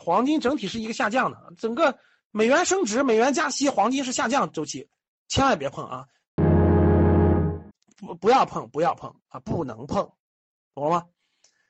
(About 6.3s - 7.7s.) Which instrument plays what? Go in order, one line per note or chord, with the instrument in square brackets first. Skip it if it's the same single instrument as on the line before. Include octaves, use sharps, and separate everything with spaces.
[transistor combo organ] F2 D#3 G#3